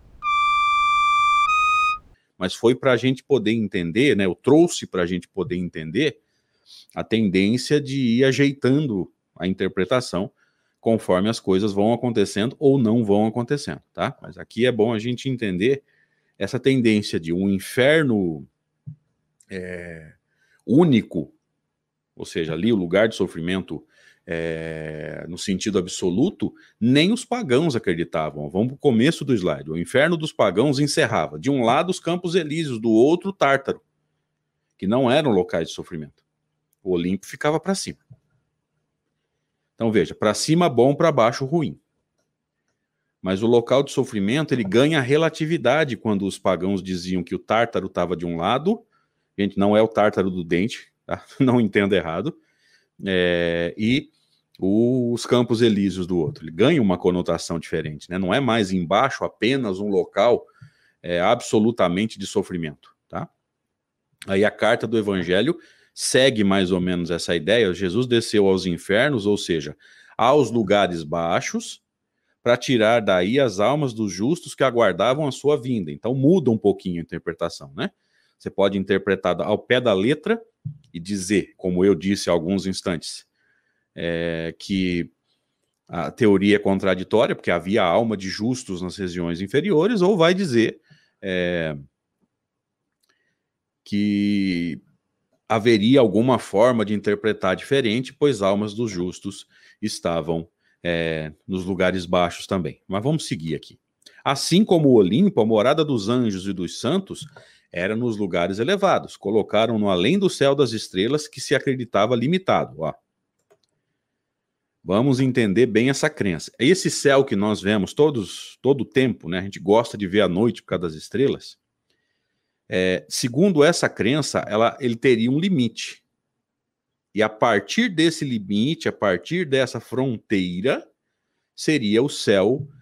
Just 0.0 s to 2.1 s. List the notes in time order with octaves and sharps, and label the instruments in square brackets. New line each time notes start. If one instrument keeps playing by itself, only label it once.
[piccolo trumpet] D6
D#6